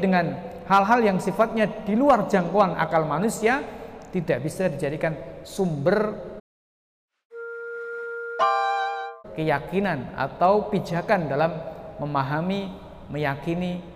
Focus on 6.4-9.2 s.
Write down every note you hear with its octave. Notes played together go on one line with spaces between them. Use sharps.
A#4
E5 G5 C6 D6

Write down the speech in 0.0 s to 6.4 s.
dengan hal-hal yang sifatnya di luar jangkauan akal manusia tidak bisa dijadikan sumber